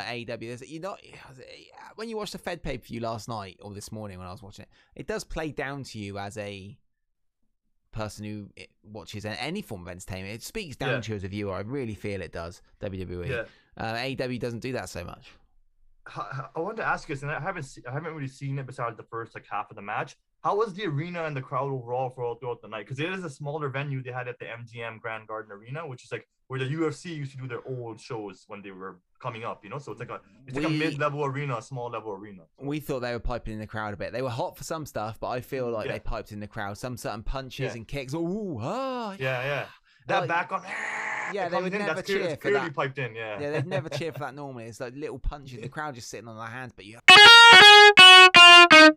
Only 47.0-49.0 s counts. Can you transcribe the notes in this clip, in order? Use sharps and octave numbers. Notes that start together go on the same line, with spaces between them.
F#4
G#4
A#4
F#4
G#4
F#4
F4
D#4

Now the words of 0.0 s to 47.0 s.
Uh, AEW. There's, you know, when you watched the Fed pay per view last night or this morning when I was watching it, it does play down to you as a person who eh, watches any form of entertainment. It speaks down Yeah. to you as a viewer. I really feel it does. WWE. Yeah. Uh, AEW doesn't do that so much. I wanted to ask you and I haven't I haven't really seen it besides the first like half of the match. How was the arena and the crowd overall for all throughout the night? Because it is a smaller venue they had at the MGM Grand Garden Arena, which is like where the UFC used to do their old shows when they were coming up. You know, so it's like a it's like a mid-level arena, a small level arena. We thought they were piping in the crowd a bit. They were hot for some stuff, but I feel like Yeah. they piped in the crowd. Some certain punches Yeah. and kicks. Ooh, ah, Yeah, yeah. That Like- back on. Yeah, they would in, never that's clear- cheer it's for clearly that. piped in. Yeah. yeah, they'd never cheer for that normally. It's like little punches. The crowd just sitting on their hands, but you.